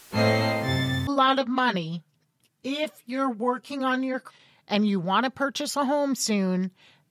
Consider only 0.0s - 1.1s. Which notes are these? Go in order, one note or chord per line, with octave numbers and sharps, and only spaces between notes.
A2 A#3 C4 A4 D#5 C7
F#2 C3 A6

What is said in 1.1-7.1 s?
lot of money if you're working on your and you want to purchase a home soon.